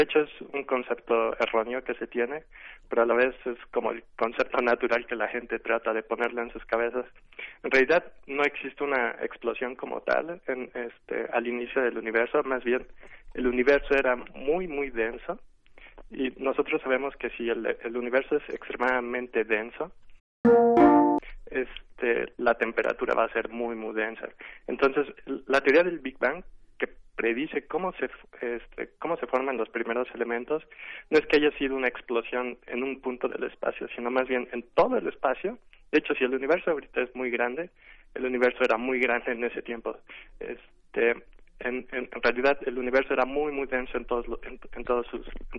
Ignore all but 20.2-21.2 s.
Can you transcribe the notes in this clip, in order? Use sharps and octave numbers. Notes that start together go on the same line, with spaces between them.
A#3
D4 F4